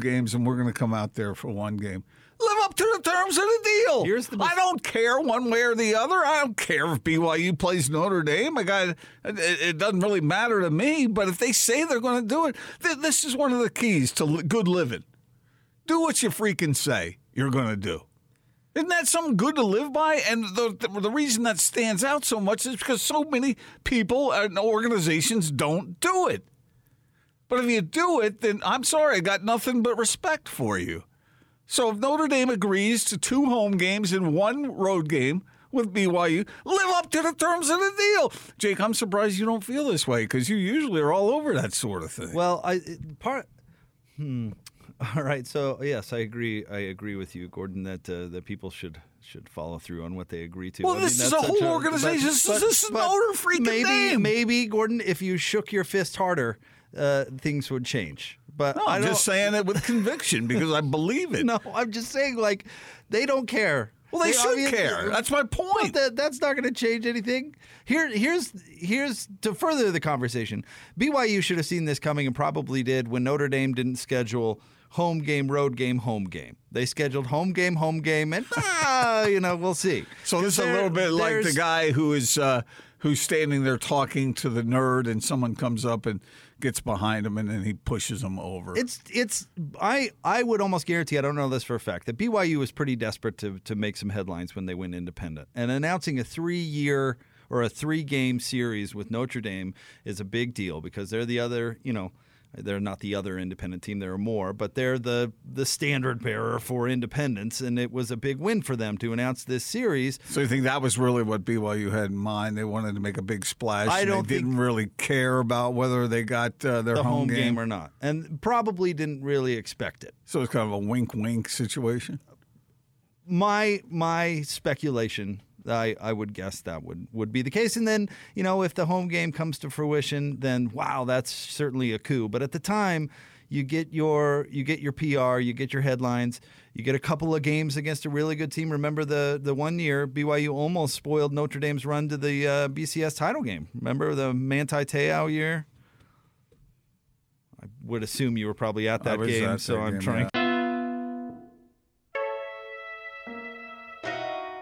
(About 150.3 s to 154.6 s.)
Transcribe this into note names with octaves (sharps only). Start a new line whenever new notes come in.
B3 F4 E5
A4 C#5 E5
A#3
D#4 E4 F#4 D#5 F5